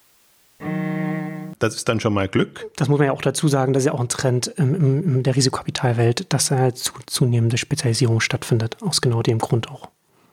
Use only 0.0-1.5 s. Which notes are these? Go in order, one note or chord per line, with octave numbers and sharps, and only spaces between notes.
D#3 F#3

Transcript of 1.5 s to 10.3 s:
Das ist dann schon mal Glück. Das muss man ja auch dazu sagen, das ist ja auch ein Trend in, in der Risikokapitalwelt, dass da zu, zunehmende Spezialisierung stattfindet. Aus genau dem Grund auch.